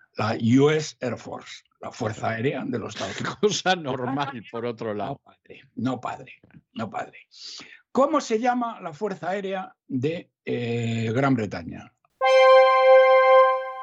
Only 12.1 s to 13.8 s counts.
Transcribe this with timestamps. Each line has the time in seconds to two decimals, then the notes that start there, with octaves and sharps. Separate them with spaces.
12.21 C5 G5 C6